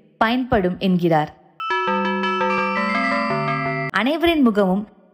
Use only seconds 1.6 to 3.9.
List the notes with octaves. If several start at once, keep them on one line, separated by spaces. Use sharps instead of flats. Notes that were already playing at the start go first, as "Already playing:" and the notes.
Already playing: E6 E7
F#4
G3
F#4
F#4 E6 E7
G3
D6 D7
G3
A3 B6
C7
C4
B6
A3
D3
C4
D3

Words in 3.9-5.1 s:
அனைவரின் முகமும்